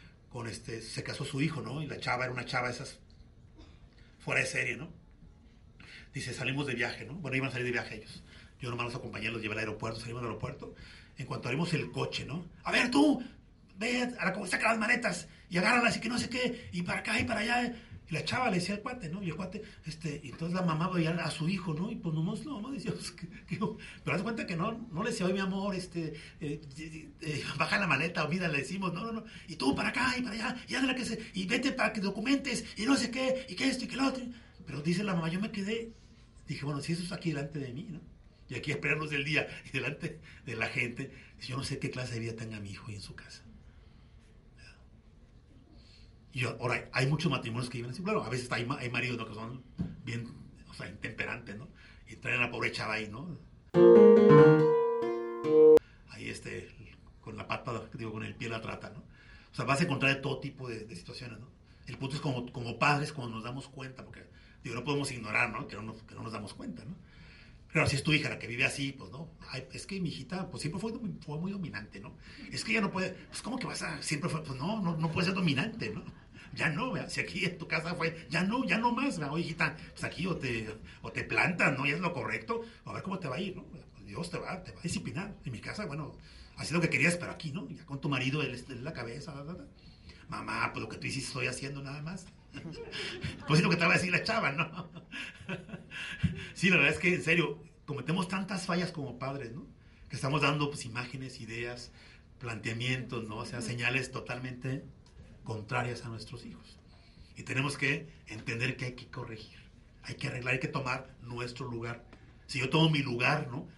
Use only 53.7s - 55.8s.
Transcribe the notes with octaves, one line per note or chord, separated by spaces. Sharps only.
F3 A#3
G#3
G#3 A#3
D3
D#3
B4
F4
D#3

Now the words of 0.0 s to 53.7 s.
con este, se casó su hijo, ¿no? Y la chava era una chava esas fuera de serie, ¿no? Dice, salimos de viaje, ¿no? Bueno, iban a salir de viaje ellos. Yo nomás los acompañé, los llevé al aeropuerto, salimos al aeropuerto. En cuanto abrimos el coche, ¿no? A ver tú, ve a la, saca las maletas y agárralas y que no sé qué, y para acá y para allá. Y la chava le decía al cuate, ¿no? Y el cuate, este, y entonces la mamá veía a su hijo, ¿no? Y pues nomás no, no decía, pues, pero haz cuenta que no, no le decía, oye, mi amor, este, eh, eh, baja la maleta, o mira, le decimos, no, no, no, y tú para acá y para allá, y la que se, y vete para que documentes, y no sé qué, y que esto y que lo otro. Pero dice la mamá, yo me quedé, dije, bueno, si eso es aquí delante de mí, ¿no? Y aquí esperarnos del día y delante de la gente, yo no sé qué clase de vida tenga mi hijo ahí en su casa. Y ahora, hay muchos matrimonios que viven así. Claro, a veces hay, hay maridos que son bien, o sea, intemperantes, ¿no? Y traen a la pobre chava ahí, ¿no?